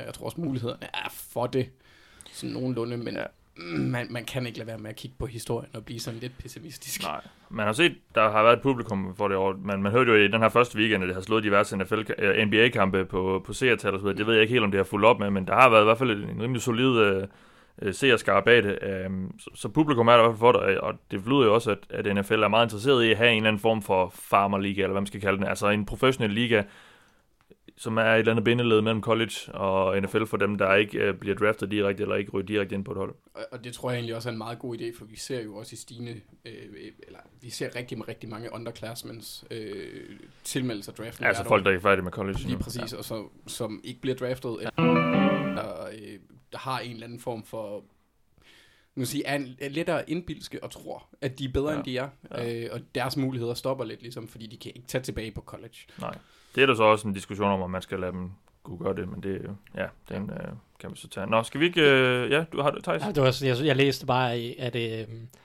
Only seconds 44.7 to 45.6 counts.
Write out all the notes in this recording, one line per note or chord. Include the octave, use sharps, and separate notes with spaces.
E3 B3
D5
D3 G3 C#4 D5